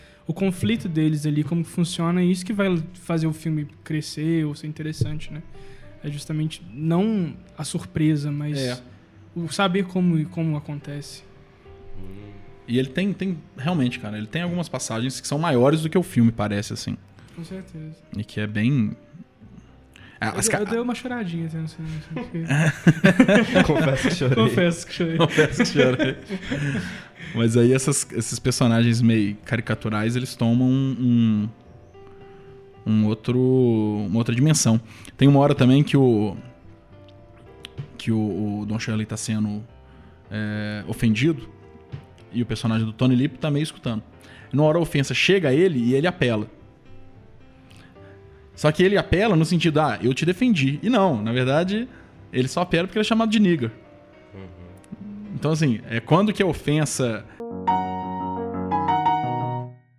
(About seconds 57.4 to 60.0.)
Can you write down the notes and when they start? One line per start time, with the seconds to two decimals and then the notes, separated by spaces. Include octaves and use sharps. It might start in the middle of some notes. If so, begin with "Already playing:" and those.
Already playing: A#3
57.51 F#2
57.67 F#2 F#5 A#5
57.85 F#2
58.02 F#2
58.20 F#2
58.36 A#3
58.54 F#2
58.71 D#3 G#5 B5
58.88 D#3 F#5 A#5
59.06 D#3 F#5 A#5
59.23 B2
59.40 B2